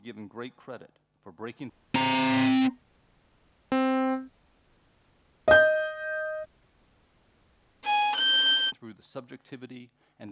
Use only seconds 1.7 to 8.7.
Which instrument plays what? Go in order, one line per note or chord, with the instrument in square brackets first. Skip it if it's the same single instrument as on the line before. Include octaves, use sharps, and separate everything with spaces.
[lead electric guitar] C4 A#5
[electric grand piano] C4
[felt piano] D#5 G6
[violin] G#5
G6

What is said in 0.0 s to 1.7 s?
given great credit for breaking